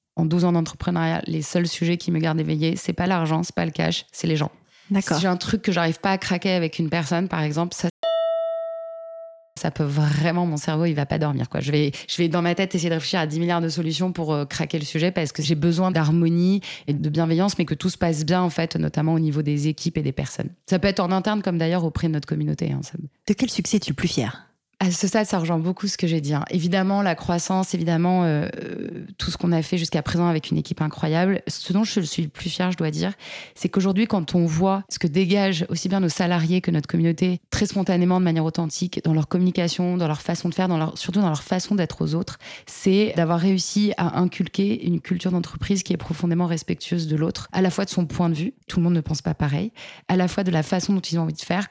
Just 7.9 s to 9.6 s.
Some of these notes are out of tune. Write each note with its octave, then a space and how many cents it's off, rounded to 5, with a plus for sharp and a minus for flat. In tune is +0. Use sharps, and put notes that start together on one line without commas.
E5 +0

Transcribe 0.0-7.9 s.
En 12 ans d'entrepreneuriat, les seuls sujets qui me gardent éveillé, c'est pas l'argent, c'est pas le cash, c'est les gens. Si j'ai un truc que j'arrive pas à craquer avec une personne, par exemple, ça,